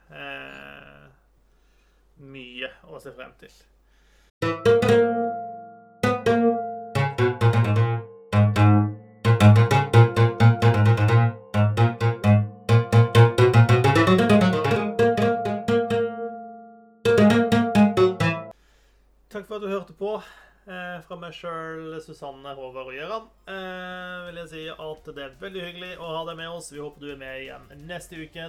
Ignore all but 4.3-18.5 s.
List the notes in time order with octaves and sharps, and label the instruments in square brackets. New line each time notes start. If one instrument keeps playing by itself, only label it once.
[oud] E3
A#3
B3
A#3
B3
A#3
C#3
B2
A#2
A#2
G#2
A#2
G#2
G#2
A#2
G#2
A#2
C#3
A#2
A#2
A#2
A#2
G#2
A#2
G#2
A#2
G#2
A#2
A#2
G#2
A#2
A#2
A#2
B2
A#2
B2
C#3
E3
F#3
A#3
G#3
F#3
D#3
C#3
A#3
G#3
A#3
G#3
A#3
G#3
A#3
A#3
A#3
G#3
A#3
A#3
G#3
F#3
E3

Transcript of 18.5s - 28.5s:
Takk for at du hørte på. Eh, fra meg sjøl, Susanne, Håvard og Gøran eh, vil jeg si at det er veldig hyggelig å ha deg med oss. Vi håper du er med igjen neste uke.